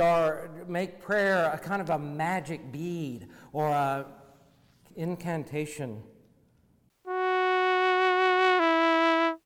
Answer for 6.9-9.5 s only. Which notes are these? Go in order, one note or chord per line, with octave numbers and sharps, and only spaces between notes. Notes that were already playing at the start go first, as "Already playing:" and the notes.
F#4
E4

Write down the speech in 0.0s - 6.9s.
are make prayer a kind of a magic bead or a incantation.